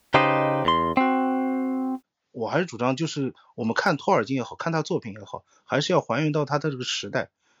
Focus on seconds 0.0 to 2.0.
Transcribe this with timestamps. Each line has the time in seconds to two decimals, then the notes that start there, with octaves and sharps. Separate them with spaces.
0.14 C#3 D#4 G4 B4 C5 D#5
0.65 E2 C6
0.97 C4 F#4